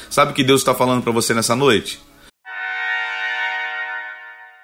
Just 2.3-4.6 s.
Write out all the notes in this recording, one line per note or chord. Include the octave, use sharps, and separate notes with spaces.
D#4 F4 A#4 F#5 A5 A#5